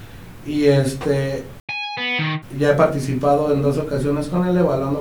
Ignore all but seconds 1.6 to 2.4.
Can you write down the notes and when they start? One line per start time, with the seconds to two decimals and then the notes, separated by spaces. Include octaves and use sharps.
1.69 G#5
1.97 B3
2.19 D#3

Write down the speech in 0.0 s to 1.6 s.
Y este